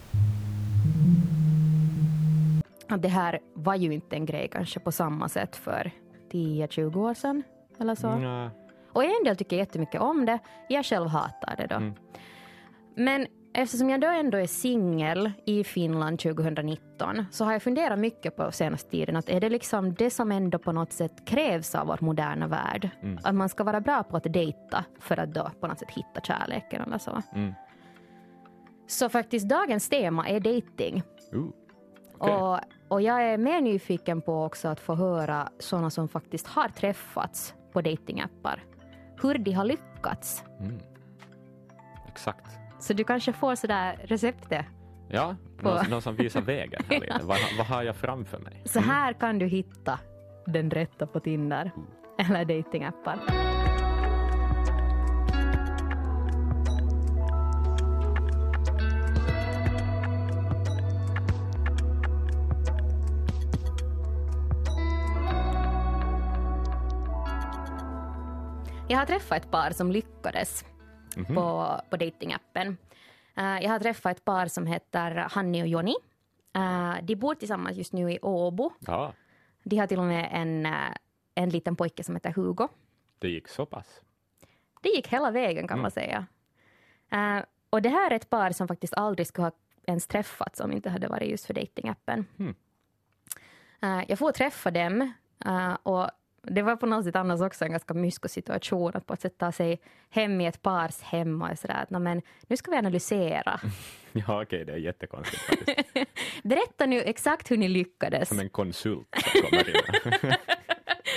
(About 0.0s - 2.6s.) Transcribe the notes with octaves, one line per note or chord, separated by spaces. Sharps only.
G#2
D#3
D#3
F3
D#3
D#3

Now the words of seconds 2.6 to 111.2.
Att det här var ju inte en grej kanske på samma sätt för 10-20 år sedan eller så. Mm. Och en del tycker jättemycket om det. Jag själv hatar det då. Mm. Men eftersom jag då ändå är singel i Finland 2019 så har jag funderat mycket på senaste tiden att är det liksom det som ändå på något sätt krävs av vår moderna värld? Mm. Att man ska vara bra på att dejta för att då på något sätt hitta kärleken eller så. Mm. Så faktiskt dagens tema är dating. Uh. Okej. Och, och jag är mer nyfiken på också att få höra sådana som faktiskt har träffats på datingappar. Hur de har lyckats. Mm. Exakt. Så du kanske får sådär receptet. Ja, På- någon, någon som visar vägen här lite. Vad, vad har jag framför mig? Så här kan du hitta den rätta på Tinder eller datingappar. Jag har träffat ett par som lyckades Mhm. på, på datingappen. Eh, jag har träffat ett par som heter Hanni och Joni. Eh, de bor tillsammans just nu i Åbo. Ja, De har till och med en, eh, en liten pojke som heter Hugo. det gick så pass. Det gick hela vägen kan man säga. Eh, och det här är ett par som faktiskt aldrig skulle ha ens träffats om det inte hade varit just för datingappen. Mm. Eh, jag får träffa dem eh, och det var på något sätt annars också en ganska mysko situation att på ett sätt ta sig hem i ett pars hem och sådär att "Nå, men nu ska vi analysera. Ja, okej, det är jättekonstigt faktiskt. Berätta nu exakt hur ni lyckades. Som en konsult kommer in.